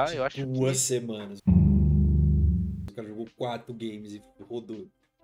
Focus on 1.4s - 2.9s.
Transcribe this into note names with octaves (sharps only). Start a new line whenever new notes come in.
D2 G2 F3 G3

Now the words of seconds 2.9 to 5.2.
O cara jogou quatro games e rodou.